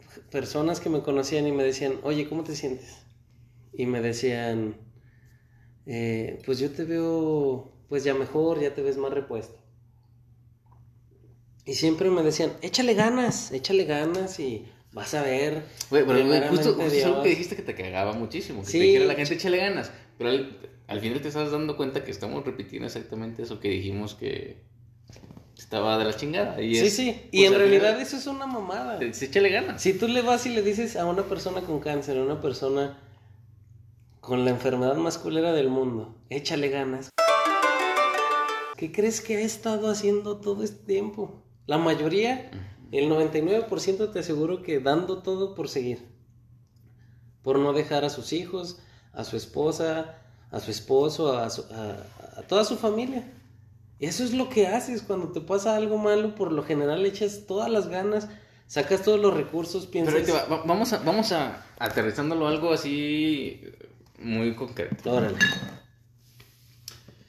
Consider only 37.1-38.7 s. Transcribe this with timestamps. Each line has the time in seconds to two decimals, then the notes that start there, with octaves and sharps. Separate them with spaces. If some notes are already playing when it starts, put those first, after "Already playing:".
37.18 E5
37.28 A3 D5
37.45 E4
37.50 G4
37.62 D4 C5
37.79 F#4 A4
37.96 C4 D5
38.14 F#4
38.18 A4
38.31 D4
38.48 A4